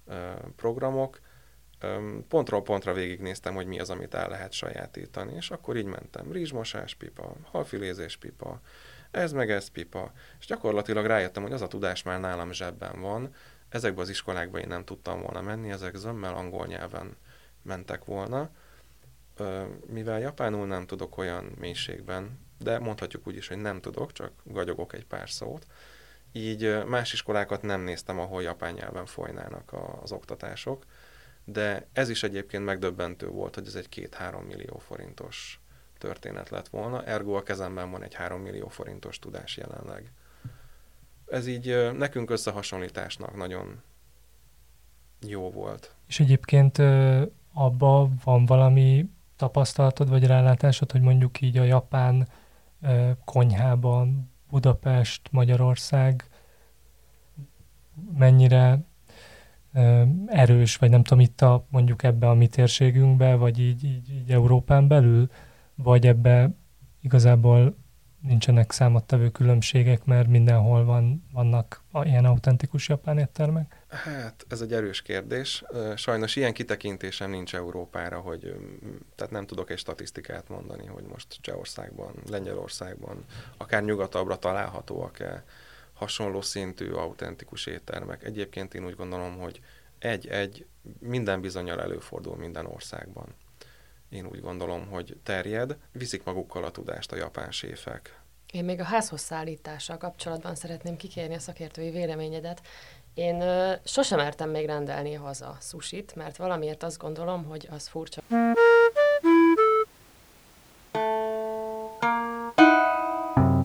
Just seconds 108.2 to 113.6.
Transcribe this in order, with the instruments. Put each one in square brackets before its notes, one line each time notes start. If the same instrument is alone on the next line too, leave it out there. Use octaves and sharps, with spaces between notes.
[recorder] A#3
A#4
D5
E4
A4
[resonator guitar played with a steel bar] A3
A#3
D#4 E4 F#5
[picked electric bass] F#2 C3